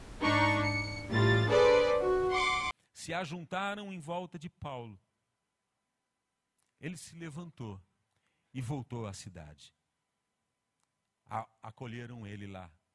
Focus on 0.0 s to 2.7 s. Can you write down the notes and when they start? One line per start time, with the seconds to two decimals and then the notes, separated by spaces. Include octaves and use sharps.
0.21 G#2 D4 D#4 C#6
0.62 C#7
1.10 A1 A2 G3 F4 A6
1.47 D4 G#4 A4 B4 C5 D5
1.99 F#4
2.30 F#5 C6 D6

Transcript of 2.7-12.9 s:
se ajuntaram em volta de Paulo, ele se levantou e voltou à cidade. A, acolheram ele lá,